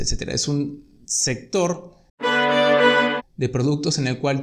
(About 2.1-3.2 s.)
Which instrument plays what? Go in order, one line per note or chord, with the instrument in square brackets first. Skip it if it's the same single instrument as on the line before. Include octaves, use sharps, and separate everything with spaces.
[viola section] D3 B3 D4 B4
D5
B4